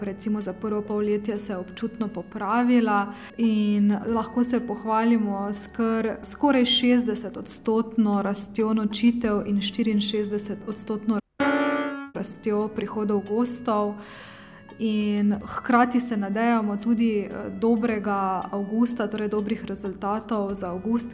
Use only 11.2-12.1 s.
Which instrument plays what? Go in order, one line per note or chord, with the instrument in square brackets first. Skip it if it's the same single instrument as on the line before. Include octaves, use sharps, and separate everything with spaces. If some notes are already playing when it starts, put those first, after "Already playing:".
[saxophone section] A#2 D3 D4 [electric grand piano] C#4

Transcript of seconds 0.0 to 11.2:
recimo za prvo polletje, se je občutno popravila in lahko se pohvalimo s kar skoraj 60-odstotno rastjo nočitev in 64-odstotno